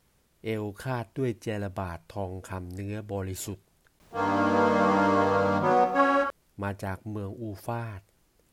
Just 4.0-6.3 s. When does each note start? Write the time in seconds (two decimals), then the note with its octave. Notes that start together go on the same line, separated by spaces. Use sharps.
4.13 G2 D#3 A#3
5.61 F#3 B3
5.94 C#4 C#5